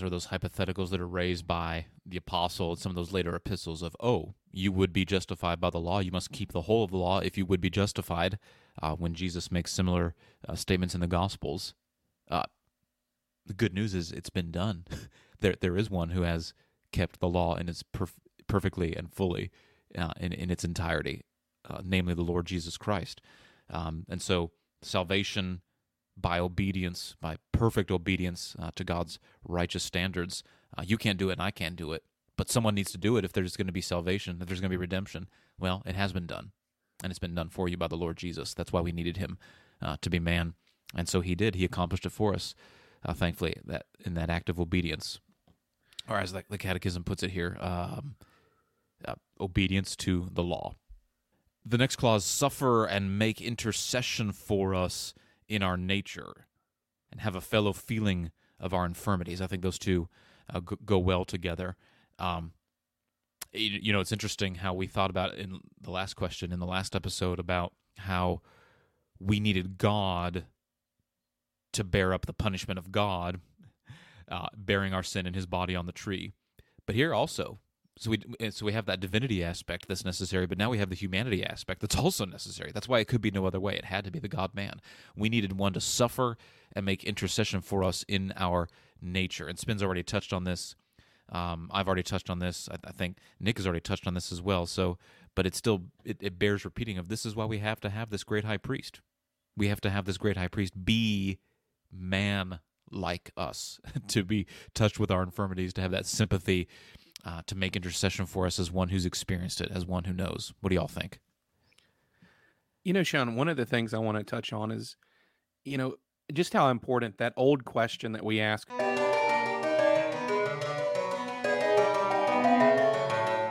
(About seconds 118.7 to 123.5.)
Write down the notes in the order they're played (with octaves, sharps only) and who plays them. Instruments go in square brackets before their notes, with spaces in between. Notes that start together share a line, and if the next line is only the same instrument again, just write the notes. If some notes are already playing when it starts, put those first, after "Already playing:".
Already playing: [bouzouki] B3
[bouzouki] G4 [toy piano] D#5
[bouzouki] D4
A#4
A#3
G4
D#4
[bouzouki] D4 [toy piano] D5
[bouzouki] D#3
B3
G#3
D3
D3
B3
F#3
B3
B3
[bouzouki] G#4 [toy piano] D5
[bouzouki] D#4
[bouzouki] G3 [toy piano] G#5
[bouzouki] G3
[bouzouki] D#4 [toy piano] G5
[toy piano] G#5
[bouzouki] B3 [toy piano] G5
[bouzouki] C4 [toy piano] F5
[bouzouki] C#3 [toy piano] E5
[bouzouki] A3 [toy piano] E5
[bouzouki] F#3
A2
A2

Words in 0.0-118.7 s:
or those hypotheticals that are raised by the apostle and some of those later epistles of, oh, you would be justified by the law, you must keep the whole of the law if you would be justified. Uh, when Jesus makes similar uh, statements in the Gospels, uh, the good news is it's been done. there, there is one who has kept the law in its perf- perfectly and fully uh, in, in its entirety, uh, namely the Lord Jesus Christ. Um, and so salvation by obedience, by perfect obedience uh, to God's righteous standards. Uh, you can't do it, and I can't do it. But someone needs to do it if there's going to be salvation, if there's going to be redemption. Well, it has been done, and it's been done for you by the Lord Jesus. That's why we needed him uh, to be man, and so he did. He accomplished it for us. Uh, thankfully, that in that act of obedience, or as the, the Catechism puts it here, um, uh, obedience to the law. The next clause: suffer and make intercession for us in our nature and have a fellow feeling of our infirmities. I think those two uh, go, well together. Um, you know, it's interesting how we thought about in the last question in the last episode about how we needed God to bear up the punishment of God, uh, bearing our sin in His body on the tree. But here also, so we so we have that divinity aspect that's necessary, but now we have the humanity aspect that's also necessary. That's why it could be no other way. It had to be the God Man. We needed one to suffer and make intercession for us in our nature. And Spin's already touched on this. Um, I've already touched on this. I, I think Nick has already touched on this as well. So, but it still it, it bears repeating. Of this is why we have to have this great high priest. We have to have this great high priest be man like us to be touched with our infirmities, to have that sympathy uh, to make intercession for us as one who's experienced it, as one who knows. What do y'all think? You know, Sean, one of the things I want to touch on is, you know, just how important that old question that we ask